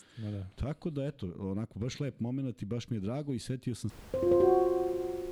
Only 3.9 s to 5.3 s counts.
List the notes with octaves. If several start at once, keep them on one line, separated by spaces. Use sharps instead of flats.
C5
F4
C5
F#4